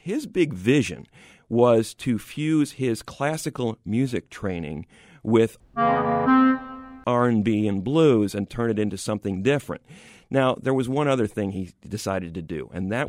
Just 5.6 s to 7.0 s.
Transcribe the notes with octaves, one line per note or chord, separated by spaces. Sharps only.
F2 C#3 E3 A#3
C4
B3
A#3
C4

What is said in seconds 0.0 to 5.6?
His big vision was to fuse his classical music training with